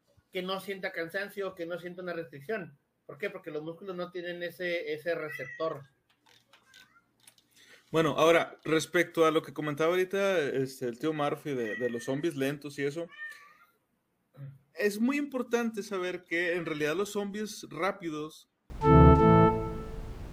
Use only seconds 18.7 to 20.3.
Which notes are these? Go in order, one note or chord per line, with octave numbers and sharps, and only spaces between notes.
D2 C3 E3 A4
A2 E3 A4